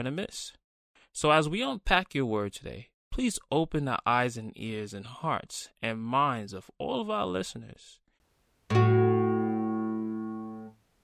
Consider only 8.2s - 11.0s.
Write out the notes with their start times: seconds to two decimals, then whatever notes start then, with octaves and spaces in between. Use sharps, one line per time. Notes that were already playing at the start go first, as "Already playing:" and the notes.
8.70 A2 F#4